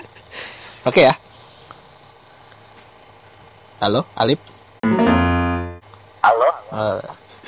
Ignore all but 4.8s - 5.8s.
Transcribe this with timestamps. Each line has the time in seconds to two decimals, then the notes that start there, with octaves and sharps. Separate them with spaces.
4.83 A2
4.91 F#3
4.99 A#3
5.06 F2